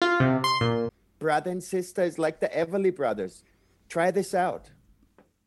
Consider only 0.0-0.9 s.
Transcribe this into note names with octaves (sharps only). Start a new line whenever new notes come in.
F4
C3
C6
A#2